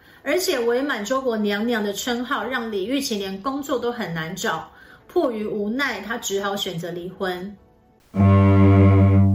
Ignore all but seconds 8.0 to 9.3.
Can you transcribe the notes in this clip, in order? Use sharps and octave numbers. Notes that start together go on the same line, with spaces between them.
G2